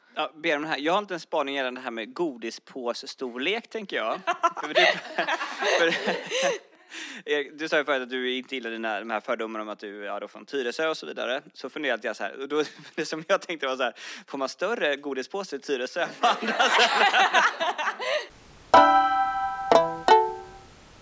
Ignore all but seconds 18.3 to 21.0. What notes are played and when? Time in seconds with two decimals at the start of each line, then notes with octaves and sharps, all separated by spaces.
18.74 D4 E4 G5 B5 E6
19.72 E3 E4
20.08 F#4 A4